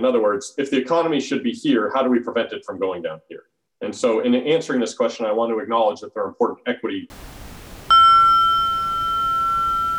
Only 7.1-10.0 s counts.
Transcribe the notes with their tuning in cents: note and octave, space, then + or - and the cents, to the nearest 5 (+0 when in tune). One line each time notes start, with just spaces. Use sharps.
E6 +40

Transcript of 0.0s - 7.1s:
In other words, if the economy should be here, how do we prevent it from going down here? And so, in answering this question, I want to acknowledge that there are important equity